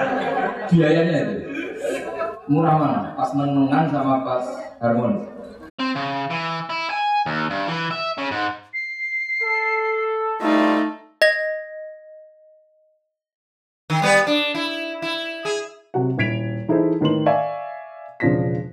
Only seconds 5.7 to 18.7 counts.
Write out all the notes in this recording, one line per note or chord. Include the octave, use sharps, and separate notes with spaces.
C4
C#3
E3
E4
G#5
D#2
G2
E3
E5
C#3
G#2
C7
A4
D2 G3 A3 D#4 F4
D#5 A#6
D#3
G3 B3 B4
D4
E4
E4
G#4
C3 F#3 F#4 F#5
D#1 E4 G#6 B6 D7 F7
E3 D#4 E4 G#4 A4 C5
A2 D#3 B4 C6 F#7
D5 E5 F5 G#5 C#6
E1 C#3 F3 D4 A#6 B6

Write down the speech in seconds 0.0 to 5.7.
Biayanya itu. Murah mana? Pas menengan sama pas harmonis.